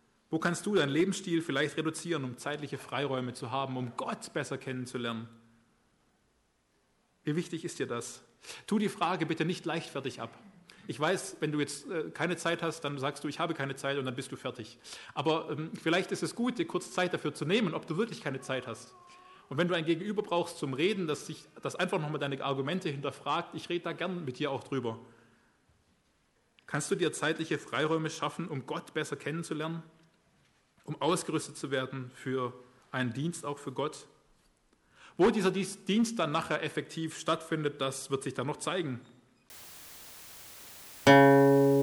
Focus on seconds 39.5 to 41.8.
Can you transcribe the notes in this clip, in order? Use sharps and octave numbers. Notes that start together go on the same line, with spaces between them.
C#3